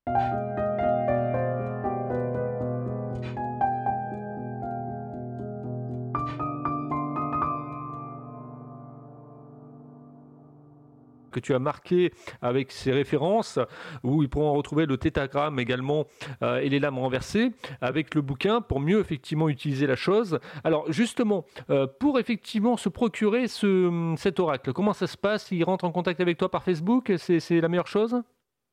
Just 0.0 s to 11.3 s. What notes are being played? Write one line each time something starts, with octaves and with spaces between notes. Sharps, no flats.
B2 F5
G5
F5
G#3 D#5
G#3 D#5
F5
B2 D#5
B2 D5
B2 C5
G#3
B2 G4
B2 B4
G#3 B4
B2
G#3
B2
B2 G#5
B2 G5
G#3 G5
G#3
B2
B2 F5
G#3
B2
G#3
B2
B2
D3 D6
D3 D#6
D3 D6
D3 C6
D3 D#6
D#6
D3 D6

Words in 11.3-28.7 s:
que tu as marqué avec ces références où ils pourront retrouver le tétagramme également euh, et les lames renversées avec le bouquin pour mieux effectivement utiliser la chose. Alors justement euh, pour effectivement se procurer ce cet oracle, comment ça se passe? Ils rentrent en contact avec toi par Facebook? C'est la meilleure chose?